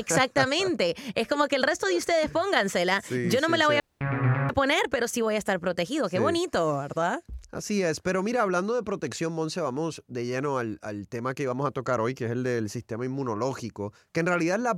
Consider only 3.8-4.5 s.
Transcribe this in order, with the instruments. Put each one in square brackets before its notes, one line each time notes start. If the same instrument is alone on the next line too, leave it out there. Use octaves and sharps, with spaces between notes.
[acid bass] C#3
B2
C3
C#3